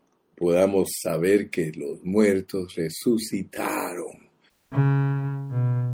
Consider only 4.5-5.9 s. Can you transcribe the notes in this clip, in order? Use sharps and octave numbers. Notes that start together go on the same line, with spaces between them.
C#3
B2